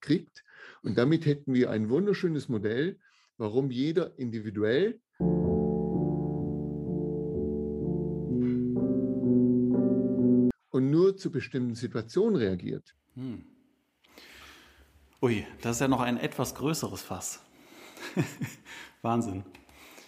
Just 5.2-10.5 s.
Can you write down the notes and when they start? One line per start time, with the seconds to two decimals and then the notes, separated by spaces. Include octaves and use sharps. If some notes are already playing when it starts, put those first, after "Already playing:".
Already playing: D2 D3 F3
5.44 D2
5.92 D3 F3
6.39 D2
6.86 D3 F3
7.34 D2
7.81 D3 F3
8.29 B2
8.76 G3 C4
9.23 B2
9.71 G3 C4
10.18 B2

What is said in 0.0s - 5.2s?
kriegt. Und damit hätten wir ein wunderschönes Modell, warum jeder individuell